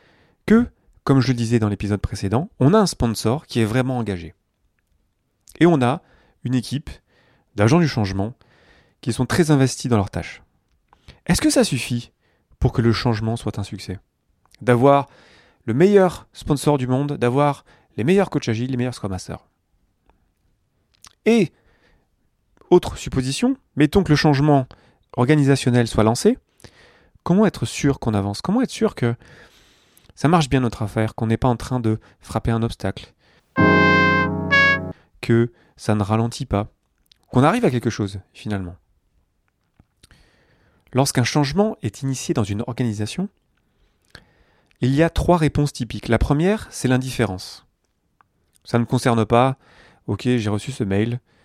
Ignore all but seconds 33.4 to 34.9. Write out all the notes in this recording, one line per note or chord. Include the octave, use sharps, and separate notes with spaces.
F#2 D#3 G#3 C4 C5
C#5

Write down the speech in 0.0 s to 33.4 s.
que, comme je le disais dans l'épisode précédent, on a un sponsor qui est vraiment engagé. Et on a une équipe d'agents du changement qui sont très investis dans leurs tâches. Est-ce que ça suffit pour que le changement soit un succès? D'avoir le meilleur sponsor du monde, d'avoir les meilleurs coachs agiles, les meilleurs Scrum Masters. Et, autre supposition, mettons que le changement organisationnel soit lancé, comment être sûr qu'on avance? Comment être sûr que ça marche bien notre affaire, qu'on n'est pas en train de frapper un obstacle,